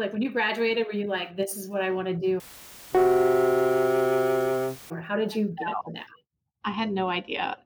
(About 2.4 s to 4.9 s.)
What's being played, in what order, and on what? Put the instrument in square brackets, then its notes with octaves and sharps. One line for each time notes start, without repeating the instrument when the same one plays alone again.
[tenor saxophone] C3 [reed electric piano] F#4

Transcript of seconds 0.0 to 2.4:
Like when you graduated, were you like, this is what I want to do?